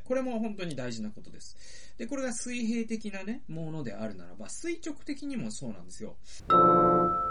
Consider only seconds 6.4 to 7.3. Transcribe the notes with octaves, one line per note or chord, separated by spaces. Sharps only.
B1 D3 F3 E6